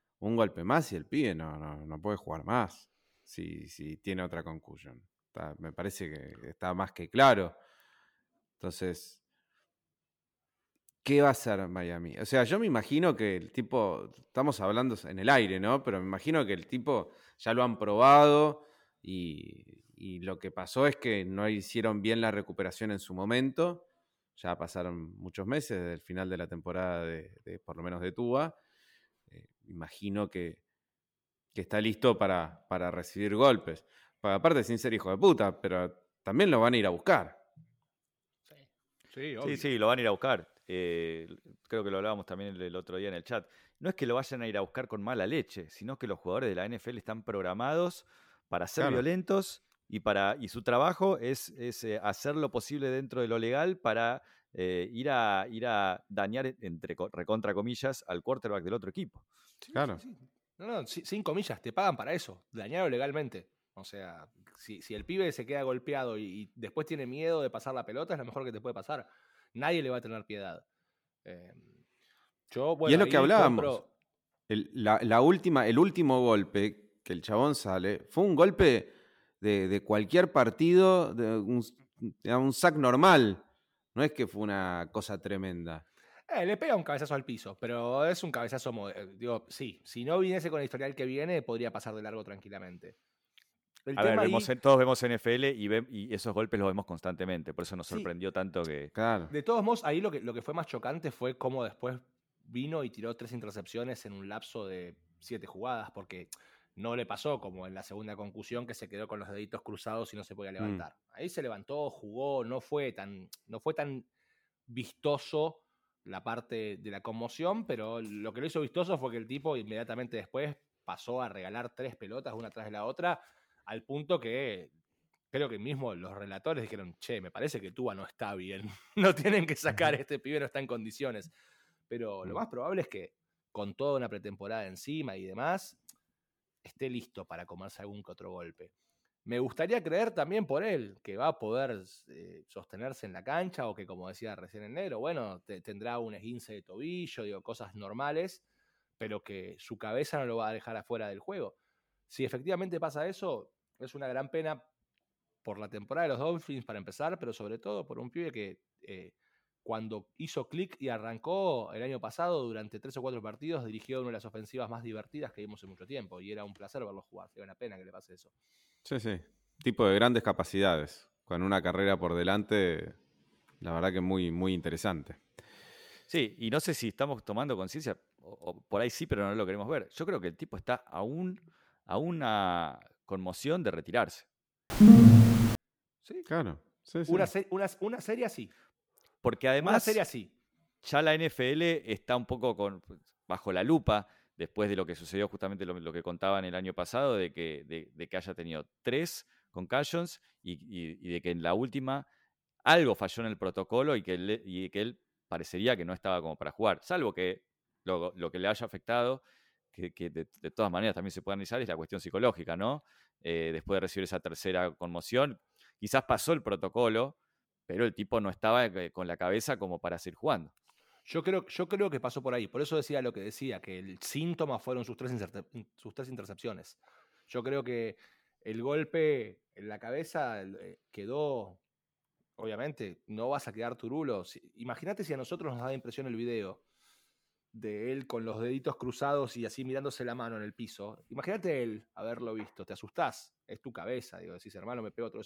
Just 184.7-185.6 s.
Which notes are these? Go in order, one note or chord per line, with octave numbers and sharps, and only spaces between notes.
G#3
A#3
B2
A2